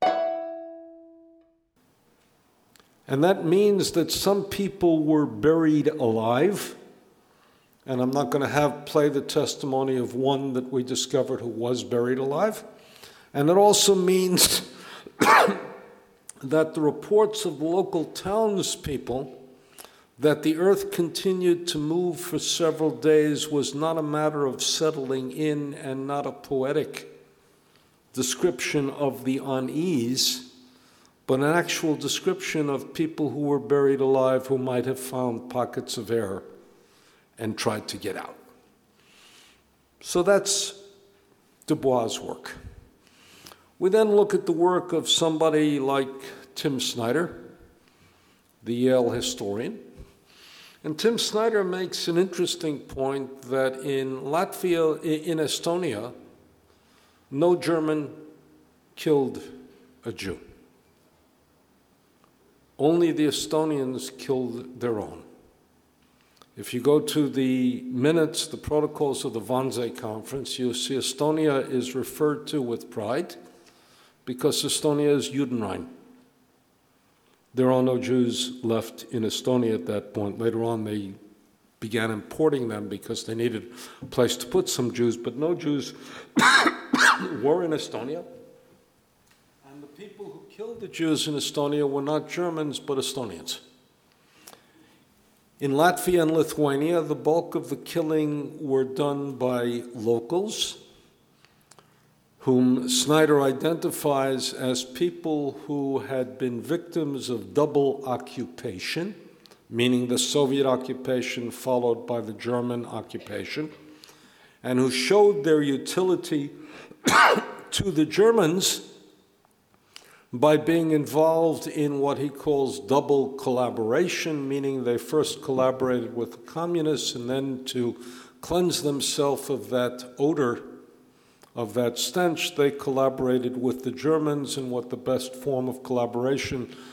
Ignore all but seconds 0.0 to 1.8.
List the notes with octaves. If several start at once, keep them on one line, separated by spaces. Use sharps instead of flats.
E4 F#5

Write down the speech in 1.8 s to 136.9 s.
And that means that some people were buried alive and I'm not going to have play the testimony of one that we discovered who was buried alive. And it also means that the reports of local townspeople that the earth continued to move for several days was not a matter of settling in and not a poetic description of the unease, but an actual description of people who were buried alive who might have found pockets of air and tried to get out. So that's Desbois' work. We then look at the work of somebody like Tim Snyder, the Yale historian. And Tim Snyder makes an interesting point that in Latvia, in Estonia, no German killed a Jew. Only the Estonians killed their own. If you go to the minutes, the protocols of the Wannsee conference, you'll see Estonia is referred to with pride because Estonia is Judenrein. There are no Jews left in Estonia at that point. Later on, they began importing them because they needed a place to put some Jews, but no Jews were in Estonia. And the people who killed the Jews in Estonia were not Germans, but Estonians. In Latvia and Lithuania, the bulk of the killing were done by locals, whom Snyder identifies as people who had been victims of double occupation, meaning the Soviet occupation followed by the German occupation, and who showed their utility to the Germans by being involved in what he calls double collaboration, meaning they first collaborated with the communists and then to cleanse themselves of that odor, of that stench, they collaborated with the Germans, and what the best form of collaboration